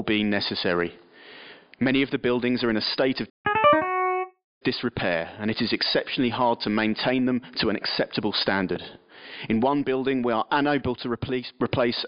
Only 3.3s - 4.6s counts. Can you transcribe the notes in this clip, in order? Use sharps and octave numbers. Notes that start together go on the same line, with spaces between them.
G#4
A4
D5
D#4
F#4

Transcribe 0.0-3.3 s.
been necessary. Many of the buildings are in a state of